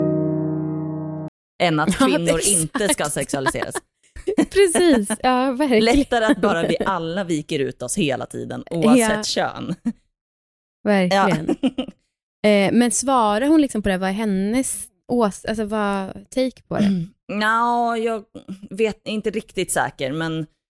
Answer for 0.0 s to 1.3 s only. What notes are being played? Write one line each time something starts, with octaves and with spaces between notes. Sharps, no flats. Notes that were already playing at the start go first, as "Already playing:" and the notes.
Already playing: F#2 D#3 F#3 D#5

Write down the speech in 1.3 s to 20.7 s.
än att Ja, kvinnor exakt. inte ska sexualiseras. Precis, ja verkligen. Lättare att bara vi alla viker ut oss hela tiden, oavsett Ja. kön. Ja. Verkligen. Eh, men svarar hon liksom på det, vad är hennes ås, alltså vad, take på det? Nå, jag vet inte riktigt säker, men